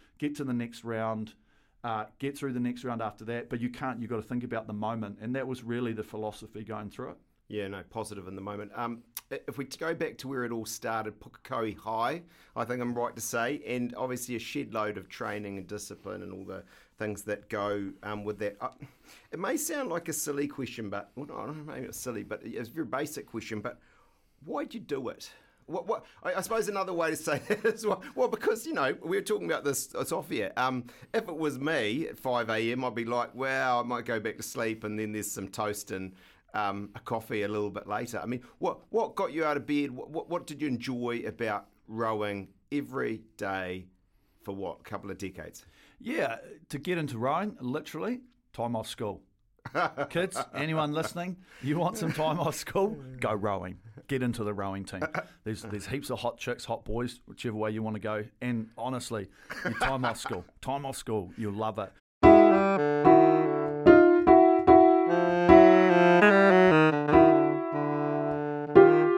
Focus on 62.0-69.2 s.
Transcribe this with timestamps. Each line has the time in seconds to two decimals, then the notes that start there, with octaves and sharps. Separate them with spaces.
62.23 G#3 E4 F#4
62.51 G3
62.77 D3
63.04 D#3 E4 F#4
63.46 D3
63.86 D#4 F4
64.27 E4 F#4
64.67 E4 F#4
65.09 F3
65.49 F#3 E4 F#4
65.90 F3
66.22 G#3
66.31 G3
66.51 F#3
66.71 D#3
66.92 D3
67.08 D3
67.12 D#3 E4 F#4
67.33 D3
67.73 D3
68.67 D3
68.75 D#3 F4 G4